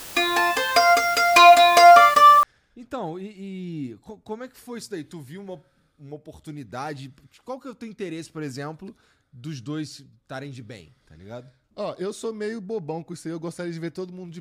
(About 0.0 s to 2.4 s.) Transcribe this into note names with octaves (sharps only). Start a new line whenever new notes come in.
F4
A5
C5
F5
F5
F5
F4
F4
F5
D5
D5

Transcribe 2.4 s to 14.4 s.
Então, e, e co- como é que foi isso daí? Tu viu uma, uma oportunidade? Qual que é o teu interesse, por exemplo, dos dois estarem de bem, tá ligado? Ó, eu sou meio bobão com isso aí, eu gostaria de ver todo mundo de